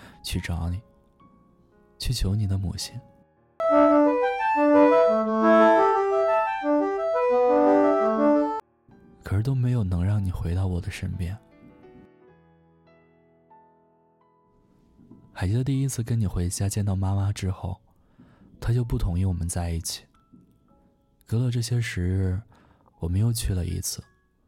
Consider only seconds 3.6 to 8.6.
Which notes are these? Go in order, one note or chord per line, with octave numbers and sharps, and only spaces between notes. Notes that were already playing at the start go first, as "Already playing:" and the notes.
Already playing: E5
D4
D4
B4
G5
A5
D4
B4
E5
A3
A3
E4
A4
G4
G4
E5
A5
G5
D4
G4
E5
B4
B3
D4
G4
E5
A3
D4
A4